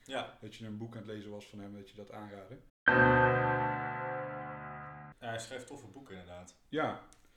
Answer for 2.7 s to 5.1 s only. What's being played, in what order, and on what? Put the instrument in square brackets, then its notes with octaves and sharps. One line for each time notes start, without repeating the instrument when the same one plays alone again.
[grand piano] D2 B2 [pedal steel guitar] C5 A5 G6